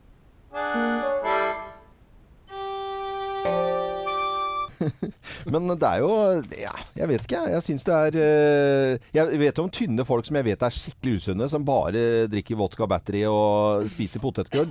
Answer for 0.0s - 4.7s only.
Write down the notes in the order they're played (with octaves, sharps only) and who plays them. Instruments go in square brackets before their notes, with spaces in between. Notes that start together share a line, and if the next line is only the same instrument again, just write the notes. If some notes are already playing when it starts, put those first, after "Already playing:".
[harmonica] D4 G#4 F#5
[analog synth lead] A#3
C#5
[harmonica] G3 E4 A4 [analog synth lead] C7
[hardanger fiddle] G4
[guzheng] F3 [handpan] D5
[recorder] D6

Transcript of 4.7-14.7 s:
Men det er jo Ja, jeg vet ikke. Jeg syns det er eh, Jeg vet om tynne folk som jeg vet er skikkelig usunne, som bare drikker vodka battery og spiser potetgull.